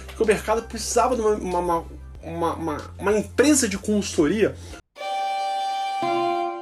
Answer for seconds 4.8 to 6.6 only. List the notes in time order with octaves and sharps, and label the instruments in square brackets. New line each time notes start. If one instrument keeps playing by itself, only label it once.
[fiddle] D5 G5
[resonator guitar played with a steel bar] F4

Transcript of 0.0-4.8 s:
que o mercado precisava de uma, uma, uma, uma, uma empresa de consultoria